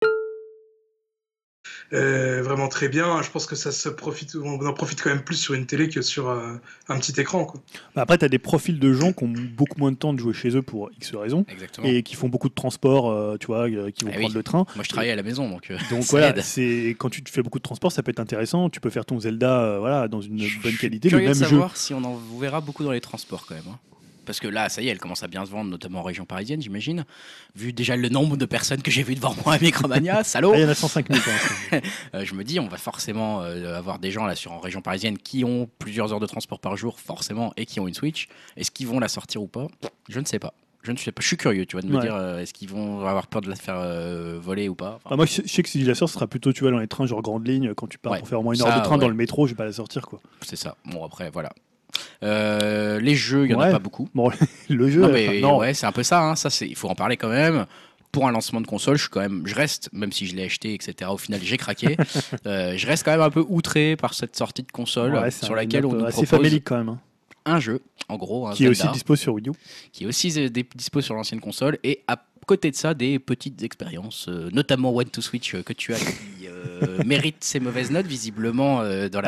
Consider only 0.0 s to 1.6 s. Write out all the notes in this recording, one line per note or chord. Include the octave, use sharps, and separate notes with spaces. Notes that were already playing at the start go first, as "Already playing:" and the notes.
A4 F6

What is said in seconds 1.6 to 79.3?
euh, vraiment très bien. Je pense que ça se profite, on en profite quand même plus sur une télé que sur euh, un petit écran. Quoi. Bah, Après, tu as des profils de gens qui ont beaucoup moins de temps de jouer chez eux pour X raisons. Exactement. et qui font beaucoup de transport, euh, tu vois, qui vont Ah prendre oui. le train. Moi, je travaille à la maison, donc. euh, Donc voilà, c'est quand tu fais beaucoup de transport, ça peut être intéressant. Tu peux faire ton Zelda, euh, voilà, dans une Je- bonne je qualité, suis le même de jeu. savoir si on en verra beaucoup dans les transports quand même. hein. Parce que là, ça y est, elle commence à bien se vendre, notamment en région parisienne, j'imagine. Vu déjà le nombre de personnes que j'ai vues devant moi à Micromania, salaud Ah, il y en a 105 000 pour l'instant. Euh, Je me dis, on va forcément euh, avoir des gens là sur en région parisienne qui ont plusieurs heures de transport par jour, forcément, et qui ont une Switch. Est-ce qu'ils vont la sortir ou pas? Je ne sais pas. Je ne sais pas. Je suis curieux, tu vois, de me Ouais. dire, euh, est-ce qu'ils vont avoir peur de la faire euh, voler ou pas? Enfin, Bah, moi, je sais que si je la sors, ce sera plutôt, tu vois, dans les trains, genre grande ligne, quand tu pars Ouais. pour faire au moins une Ça, heure de train dans le métro, je vais pas la sortir, quoi. C'est ça. Bon, après, voilà. Euh, les jeux, il n'y en a pas beaucoup. Bon, le jeu, Non, euh, mais non. ouais, c'est un peu ça. hein. Ça, c'est, il faut en parler quand même. pour un lancement de console, je suis quand même, je reste, même si je l'ai acheté, etc. Au final, j'ai craqué. euh, je reste quand même un peu outré par cette sortie de console Ouais, sur laquelle on nous propose famélique quand même. hein. un jeu, en gros, un Qui est aussi dispo sur Wii U. qui est aussi dispo sur l'ancienne console, et à côté de ça, des petites expériences, euh, notamment One to Switch euh, que tu as, qui euh, méritent ces mauvaises notes visiblement dans la